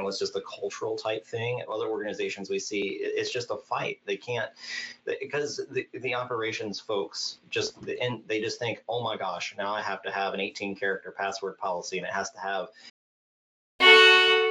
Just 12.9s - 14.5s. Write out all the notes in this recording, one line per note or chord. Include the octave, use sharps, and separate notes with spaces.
F#4 A4